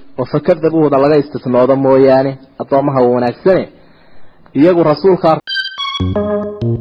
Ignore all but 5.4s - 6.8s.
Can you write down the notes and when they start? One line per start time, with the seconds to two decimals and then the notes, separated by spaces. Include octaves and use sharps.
5.47 G6
5.78 C#6
6.00 F#2
6.16 G#3
6.62 A#2